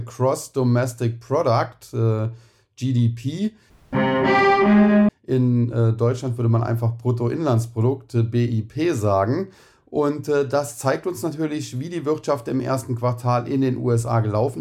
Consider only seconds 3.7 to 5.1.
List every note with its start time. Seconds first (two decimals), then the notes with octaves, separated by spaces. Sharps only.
3.94 C3
4.24 G4
4.65 G#3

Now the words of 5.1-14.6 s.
In äh, Deutschland würde man einfach Bruttoinlandsprodukt, äh, BIP, sagen. Und äh, das zeigt uns natürlich, wie die Wirtschaft im ersten Quartal in den USA gelaufen